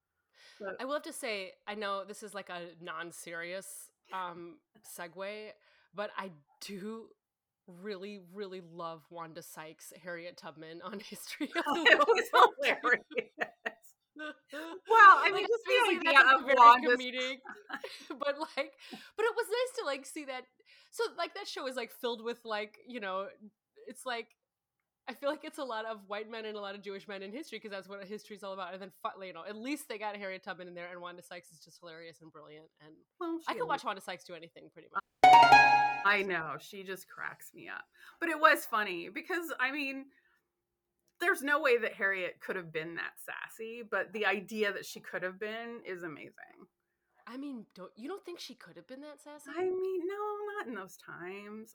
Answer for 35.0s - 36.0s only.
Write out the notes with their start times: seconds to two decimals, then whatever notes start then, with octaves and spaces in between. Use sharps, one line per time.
35.24 F#5
35.33 A#5
35.42 F5
35.52 G#5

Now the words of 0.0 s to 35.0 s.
But I will have to say, I know this is like a non-serious um segue, but I do really, really love Wanda Sykes, Harriet Tubman on History of the it was World. hilarious. well, I mean, just the idea of Wanda's- comedic, but like, but it was nice to like see that. So like that show is like filled with like you know, it's like I feel like it's a lot of white men and a lot of Jewish men in history because that's what history is all about. And then you know, at least they got Harriet Tubman in there, and Wanda Sykes is just hilarious and brilliant. And Well, I could watch Wanda Sykes do anything pretty much.